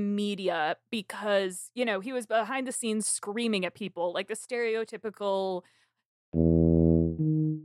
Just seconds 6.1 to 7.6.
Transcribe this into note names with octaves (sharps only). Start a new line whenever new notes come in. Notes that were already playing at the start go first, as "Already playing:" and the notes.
E2
D#3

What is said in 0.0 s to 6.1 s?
media because, you know, he was behind the scenes screaming at people like the stereotypical